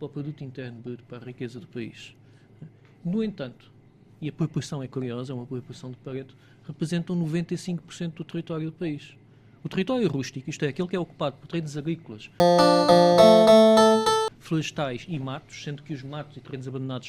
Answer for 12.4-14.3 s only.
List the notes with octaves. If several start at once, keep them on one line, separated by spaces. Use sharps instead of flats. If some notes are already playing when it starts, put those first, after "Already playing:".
Already playing: F3
D4
F3
A3
A3
A4
A4